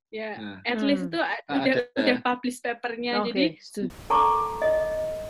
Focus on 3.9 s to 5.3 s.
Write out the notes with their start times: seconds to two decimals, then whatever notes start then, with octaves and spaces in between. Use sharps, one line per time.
4.10 A4 A5 A#5 C#6 D6
4.62 D#5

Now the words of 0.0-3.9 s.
ya, Nah, at least Hmm. itu Ah, udah ada. udah publish papernya, Oke, jadi setuju.